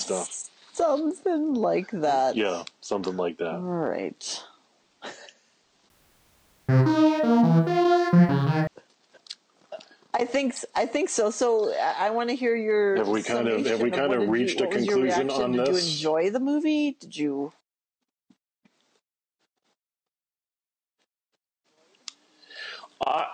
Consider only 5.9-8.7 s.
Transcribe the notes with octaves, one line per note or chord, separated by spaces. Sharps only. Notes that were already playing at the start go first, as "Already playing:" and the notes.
C3
D#4
A#3
E3
F4
F4
F3
C#3
D#3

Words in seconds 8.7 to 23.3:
I think I think so. So I, want to hear your. Have we kind of- have we kind of did you- reached a what was your conclusion on Did this? you enjoy the movie? Did you? I,